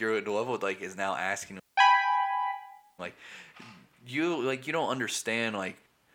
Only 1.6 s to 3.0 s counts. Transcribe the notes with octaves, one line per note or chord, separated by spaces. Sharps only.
G5 G#5 B5